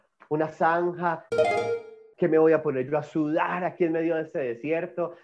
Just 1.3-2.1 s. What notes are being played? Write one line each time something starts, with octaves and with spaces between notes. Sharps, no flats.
A#4
D#5
F5
G#4
A#4